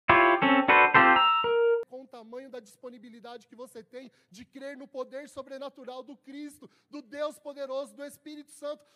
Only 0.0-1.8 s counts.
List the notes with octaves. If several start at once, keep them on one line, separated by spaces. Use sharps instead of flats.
E4 F4 G4 C#5
C4 C#4 A4
D4 F#4 A4 B4 C5
C4 F4 G4 A4 C5
A#5 E6
A#4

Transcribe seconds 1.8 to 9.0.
com o tamanho da disponibilidade que você tem de crer no poder sobrenatural do Cristo, do Deus poderoso, do Espírito Santo